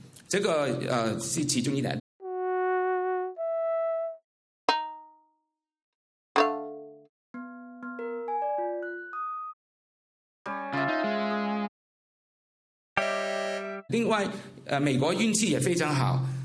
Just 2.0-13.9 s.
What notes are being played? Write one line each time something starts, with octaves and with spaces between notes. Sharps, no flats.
F#4
E5
D#4
D3 A3 F5
B3
B3
A#4
G#5
D5
F4
F#6
D#6
G3 C#4
C#3 F4 E5
D#4
G#3
G#4
G3 G4 C#5 D#5 E5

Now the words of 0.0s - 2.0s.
这个呃是其中一点。